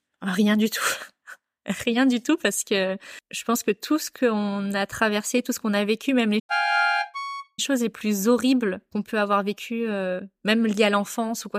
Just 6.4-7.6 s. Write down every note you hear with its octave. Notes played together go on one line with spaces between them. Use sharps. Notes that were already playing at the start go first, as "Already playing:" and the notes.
F5 G5 G#5 F6
C#6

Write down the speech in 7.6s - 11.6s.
choses les plus horribles qu'on peut avoir vécues, euh, même liées à l'enfance ou quoi